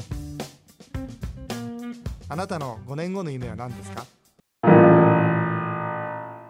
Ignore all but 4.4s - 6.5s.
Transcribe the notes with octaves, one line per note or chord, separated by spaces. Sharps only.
A1 A#2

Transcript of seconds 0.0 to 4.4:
あなたの5年後の夢は何ですか？